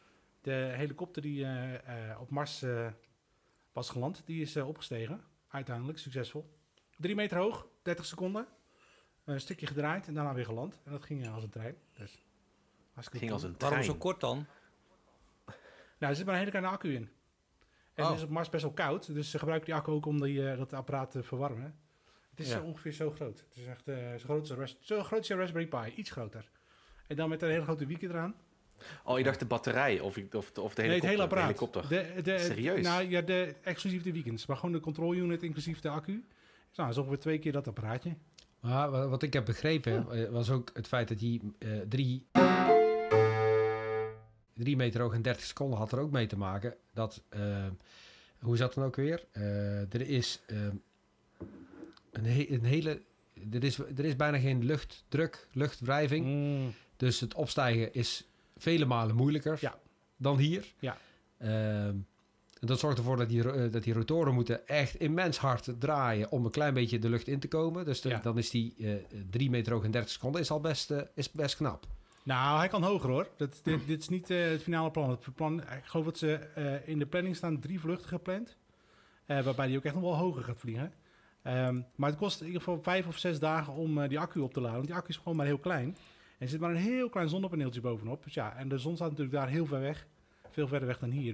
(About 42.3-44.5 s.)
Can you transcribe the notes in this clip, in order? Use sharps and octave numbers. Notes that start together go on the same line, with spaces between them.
C2 F#3
A3 F4
A2